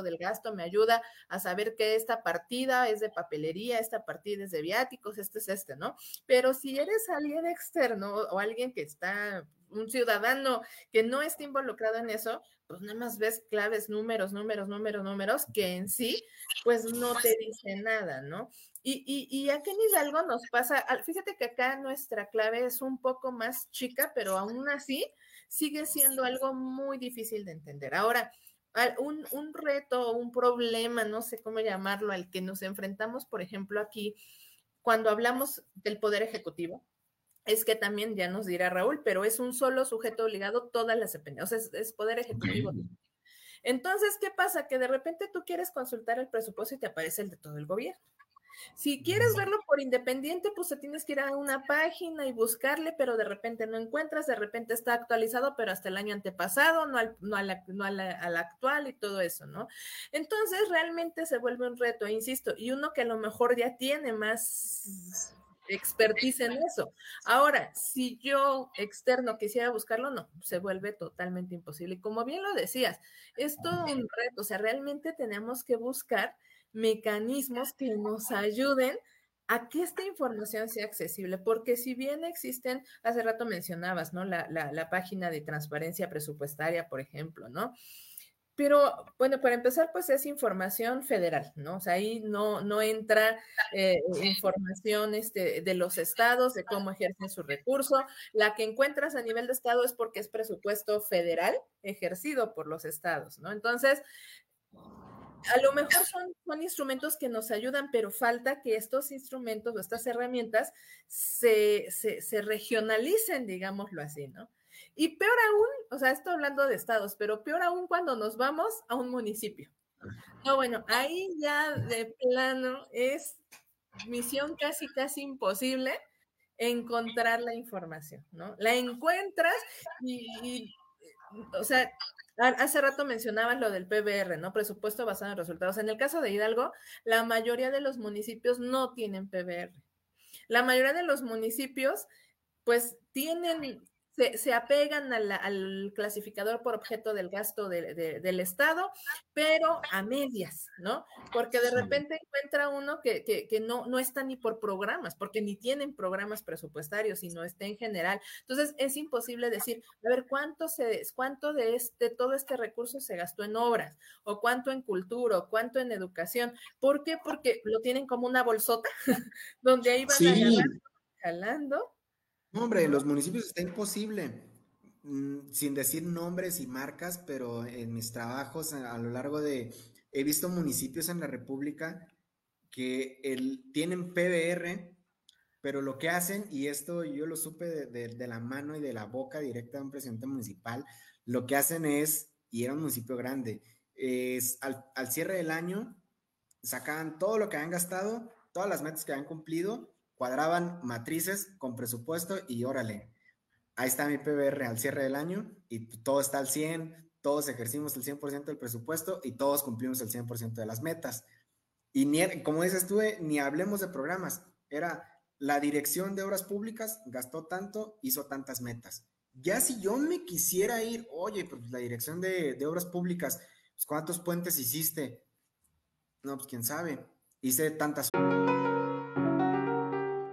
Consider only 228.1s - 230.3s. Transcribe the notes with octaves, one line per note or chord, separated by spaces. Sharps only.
C#3 F#3 A#4
A#4
B4
A#4
C#3 F#3
E4
F#4
G4
A#4
G4